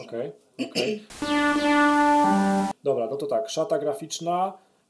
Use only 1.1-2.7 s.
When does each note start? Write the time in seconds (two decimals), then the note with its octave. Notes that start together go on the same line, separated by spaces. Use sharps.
1.22 D4
1.56 D4
2.24 G3